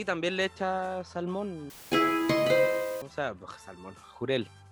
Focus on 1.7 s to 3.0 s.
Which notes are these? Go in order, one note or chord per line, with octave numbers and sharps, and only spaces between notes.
E4 G#4 G#5
D#5 C6 C#6
C5 B5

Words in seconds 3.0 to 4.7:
o sea, salmón, jurel,